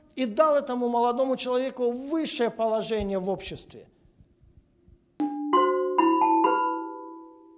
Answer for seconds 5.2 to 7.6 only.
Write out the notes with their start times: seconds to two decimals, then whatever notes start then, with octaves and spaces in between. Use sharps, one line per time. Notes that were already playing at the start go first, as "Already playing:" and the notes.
Already playing: D4
5.53 F#4 C5 C6
5.98 E4 B5
6.21 A5
6.44 G4 B4 B5